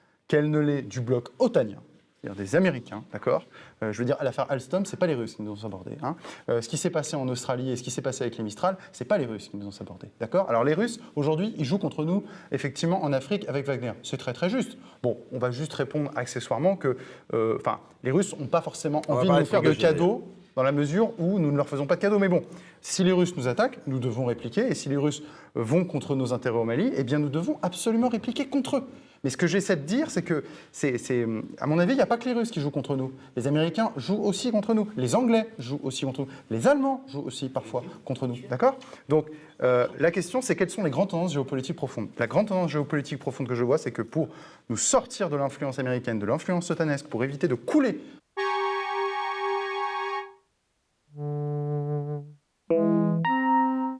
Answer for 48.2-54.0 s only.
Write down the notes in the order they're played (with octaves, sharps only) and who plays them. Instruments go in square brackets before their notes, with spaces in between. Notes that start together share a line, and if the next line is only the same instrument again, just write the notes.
[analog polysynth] G4 G#5 A#5 C#6
[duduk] D3
[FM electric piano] E3 [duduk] G#3
[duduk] C4 [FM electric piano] A#5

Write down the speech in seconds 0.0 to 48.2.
qu'elle ne l'est du bloc otanien c'est-à-dire des Américains, d'accord euh, Je veux dire, à l'affaire Alstom, c'est pas les Russes qui nous ont sabordé. Hein. Euh, ce qui s'est passé en Australie et ce qui s'est passé avec les Mistral, c'est pas les Russes qui nous ont sabordé, d'accord Alors les Russes, aujourd'hui, ils jouent contre nous, effectivement, en Afrique avec Wagner. C'est très très juste. Bon, on va juste répondre accessoirement que, euh, enfin, les Russes n'ont pas forcément envie de nous faire de cadeaux dans la mesure où nous ne leur faisons pas de cadeaux. Mais bon, si les Russes nous attaquent, nous devons répliquer, et si les Russes vont contre nos intérêts au Mali, eh bien nous devons absolument répliquer contre eux. Mais ce que j'essaie de dire, c'est que, c'est, à mon avis, il n'y a pas que les Russes qui jouent contre nous. Les Américains jouent aussi contre nous. Les Anglais jouent aussi contre nous. Les Allemands jouent aussi parfois contre nous. D'accord? Donc, euh, la question, c'est quelles sont les grandes tendances géopolitiques profondes? La grande tendance géopolitique profonde que je vois, c'est que pour nous sortir de l'influence américaine, de l'influence sotanesque, pour éviter de couler